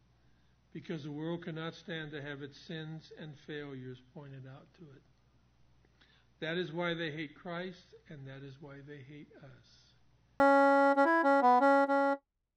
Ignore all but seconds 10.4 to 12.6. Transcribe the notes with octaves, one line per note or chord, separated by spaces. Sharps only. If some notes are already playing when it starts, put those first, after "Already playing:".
Already playing: C#4
C#4
E4
C#4
B3
C#4
C#4